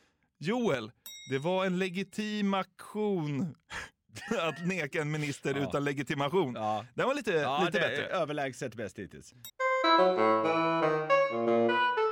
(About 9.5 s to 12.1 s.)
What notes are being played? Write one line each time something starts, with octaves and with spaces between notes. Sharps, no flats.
C5
E4
F#3
A2
E3
D#3
C#5
A#2
A#2
B4
A4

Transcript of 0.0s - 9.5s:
Joel, det var en legitim aktion att neka en minister Ja. utan legitimation. Ja. Den var lite, Ja, lite bättre. överlägset bäst hittills.